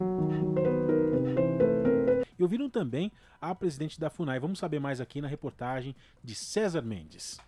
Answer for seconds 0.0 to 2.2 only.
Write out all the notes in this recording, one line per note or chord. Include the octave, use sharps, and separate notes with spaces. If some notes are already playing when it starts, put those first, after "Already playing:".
Already playing: F#3
D#3
F#3
C5
B3 B4
D#4 A#4
C3 B4
E3 C5
A3 B4
C4 A#4
B4